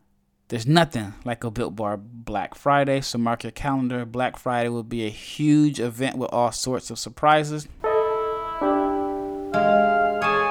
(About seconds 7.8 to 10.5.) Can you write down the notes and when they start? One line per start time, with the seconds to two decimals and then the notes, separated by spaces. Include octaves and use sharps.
7.84 E4 A4 D#5
8.61 D4 G4
9.54 G#3 F5
10.22 G#4 C#5 A5